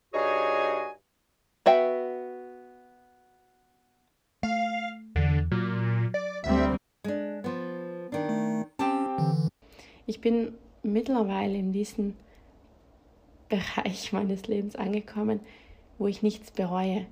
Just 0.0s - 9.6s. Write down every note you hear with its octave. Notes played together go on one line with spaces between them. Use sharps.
G2 D#4 F#4 G#4 C#5 G#5
B3 F#4 E5 G5
A3 F5
E2 D3
A#2 F#3
D5
D2 G3 C4 E5
G#3 D4
F3 B3
D#3 D4
A3
C4 C#4 G4 A5
D3 E3